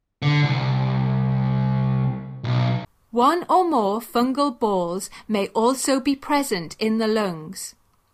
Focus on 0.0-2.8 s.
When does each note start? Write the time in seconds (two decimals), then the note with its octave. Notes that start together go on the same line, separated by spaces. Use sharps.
0.22 D3
0.43 C2
2.44 B1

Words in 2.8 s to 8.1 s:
One or more fungal balls may also be present in the lungs.